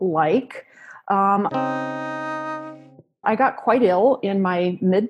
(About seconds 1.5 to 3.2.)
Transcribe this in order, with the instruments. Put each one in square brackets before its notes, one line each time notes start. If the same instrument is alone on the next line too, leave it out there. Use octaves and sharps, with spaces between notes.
[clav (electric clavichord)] C#3 C4 [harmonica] D#4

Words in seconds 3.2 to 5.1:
I got quite ill in my mid